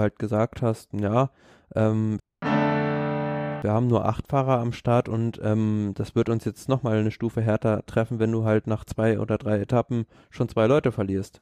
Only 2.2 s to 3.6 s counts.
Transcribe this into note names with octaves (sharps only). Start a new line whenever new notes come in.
F2 D3 A3 D4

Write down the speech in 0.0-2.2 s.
halt gesagt hast, ja, ähm,